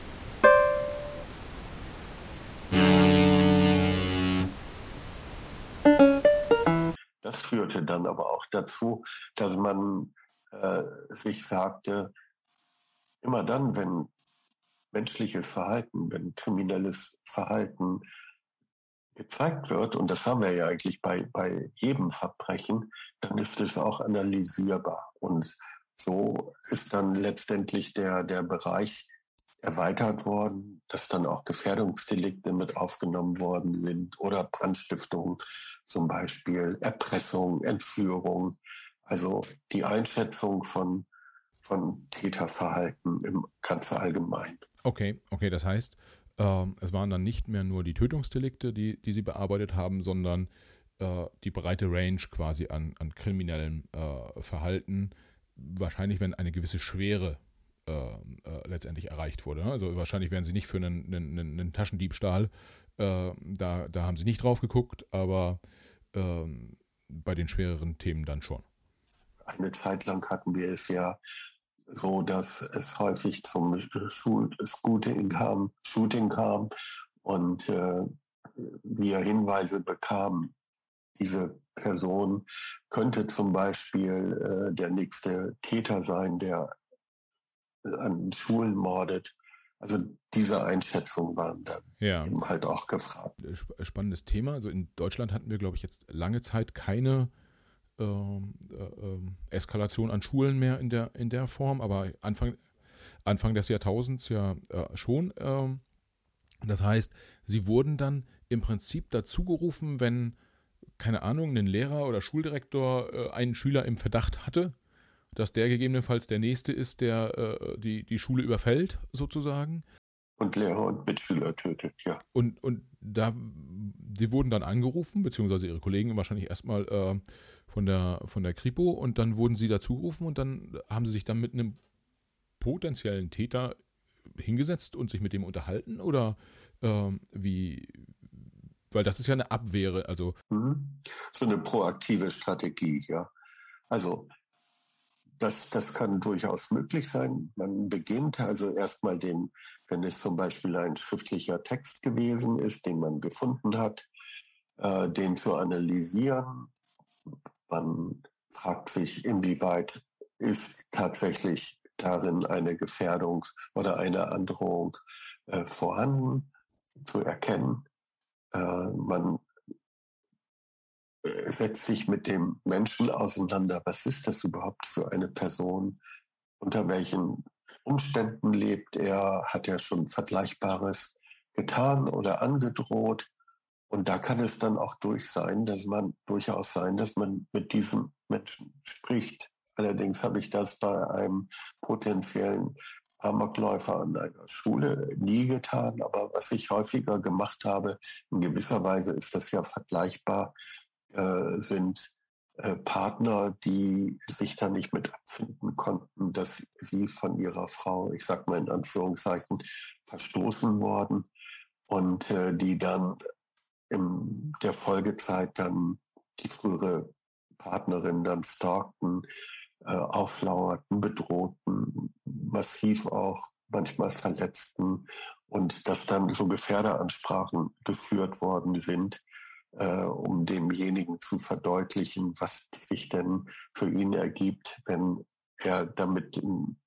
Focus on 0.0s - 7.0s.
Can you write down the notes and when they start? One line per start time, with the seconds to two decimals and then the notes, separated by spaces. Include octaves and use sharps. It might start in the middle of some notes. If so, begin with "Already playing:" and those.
0.44 C5 D5
2.72 F#2 D3
5.85 D4
5.99 C#4
6.25 D5
6.51 A#4
6.66 E3